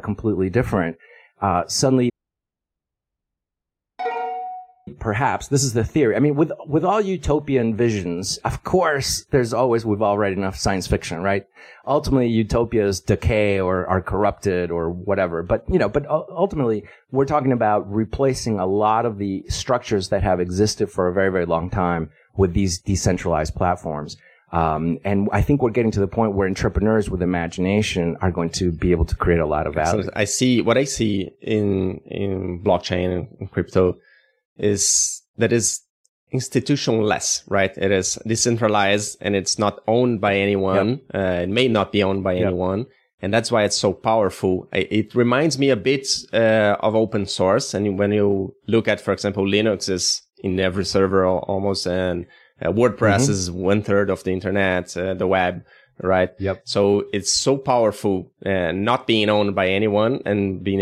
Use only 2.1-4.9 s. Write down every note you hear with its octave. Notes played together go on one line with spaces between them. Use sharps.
F#5
A#4
A#5
F#5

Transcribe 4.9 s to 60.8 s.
perhaps this is the theory. I mean, with, with all utopian visions, of course, there's always, we've all read enough science fiction, right? Ultimately, utopias decay or are corrupted or whatever. But, you know, but ultimately, we're talking about replacing a lot of the structures that have existed for a very, very long time with these decentralized platforms. Um, and I think we're getting to the point where entrepreneurs with imagination are going to be able to create a lot of value. So I see what I see in in blockchain and crypto is that is institutionless, right? It is decentralized and it's not owned by anyone. Uh, it may not be owned by Yep. anyone. And that's why it's so powerful. I, it reminds me a bit uh, of open source. And when you look at, for example, Linux is in every server almost, and uh, WordPress is one third of the internet, uh, the web, right? Yep. So it's so powerful, uh, not being owned by anyone and being